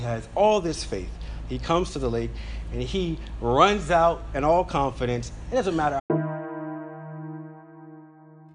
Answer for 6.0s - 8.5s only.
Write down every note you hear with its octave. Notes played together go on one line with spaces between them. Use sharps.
D#3 E4 D#5